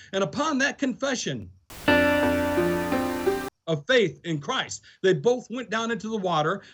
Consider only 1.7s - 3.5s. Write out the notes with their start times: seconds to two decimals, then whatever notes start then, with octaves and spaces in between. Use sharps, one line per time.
1.88 F2 D4
2.23 F2
2.57 F3
2.92 C4
3.26 G4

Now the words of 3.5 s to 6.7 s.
of faith in Christ, they both went down into the water.